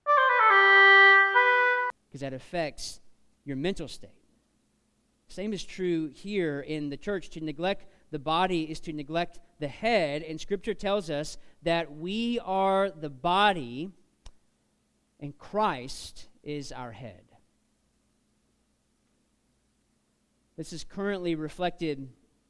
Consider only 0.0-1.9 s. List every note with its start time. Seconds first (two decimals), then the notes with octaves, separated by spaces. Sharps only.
0.07 D5
0.18 C5
0.29 B4
0.40 A4
0.50 G4
1.35 B4